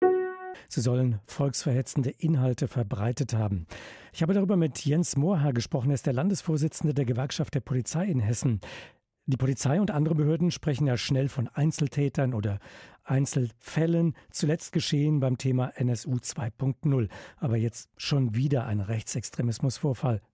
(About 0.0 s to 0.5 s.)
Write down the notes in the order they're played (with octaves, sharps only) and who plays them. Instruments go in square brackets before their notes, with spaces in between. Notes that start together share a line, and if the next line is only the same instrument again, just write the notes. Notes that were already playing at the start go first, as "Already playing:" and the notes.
[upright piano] F#4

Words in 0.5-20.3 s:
Sie sollen volksverhetzende Inhalte verbreitet haben. Ich habe darüber mit Jens Mohrhaar gesprochen. Er ist der Landesvorsitzende der Gewerkschaft der Polizei in Hessen. Die Polizei und andere Behörden sprechen ja schnell von Einzeltätern oder Einzelfällen. Zuletzt geschehen beim Thema NSU 2.0. Aber jetzt schon wieder ein Rechtsextremismusvorfall.